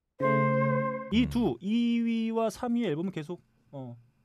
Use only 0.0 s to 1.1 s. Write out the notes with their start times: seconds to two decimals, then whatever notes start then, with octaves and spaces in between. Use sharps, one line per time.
0.20 C#3 A3 C5